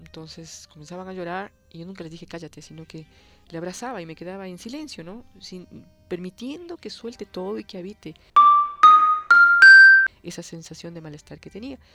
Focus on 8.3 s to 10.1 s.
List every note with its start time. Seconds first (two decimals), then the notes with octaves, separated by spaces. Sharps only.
8.36 D6
8.83 D#6
9.31 F6
9.62 G6